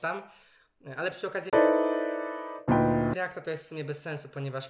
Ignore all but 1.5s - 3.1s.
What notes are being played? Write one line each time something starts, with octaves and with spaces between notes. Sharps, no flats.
D#4 E4 A4 B4 C5 D5
D2 A#2 D#4 B4 G5